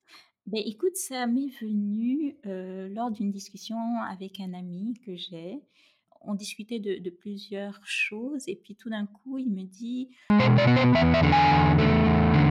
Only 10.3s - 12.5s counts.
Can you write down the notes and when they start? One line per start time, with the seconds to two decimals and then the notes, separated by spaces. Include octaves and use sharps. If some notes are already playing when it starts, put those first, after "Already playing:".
Already playing: G#3
10.39 B2 C5
10.58 D5
10.67 B3
10.76 C5
10.95 E2 E5
11.14 E5
11.23 D3
11.32 G#5
11.50 E2
11.78 A3
12.06 E2
12.34 D3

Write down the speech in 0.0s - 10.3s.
Beh, écoute, ça m'est venu, lors d'une discussion avec un ami que j'ai. On discutait de plusieurs choses et puis tout d'un coup, il me dit: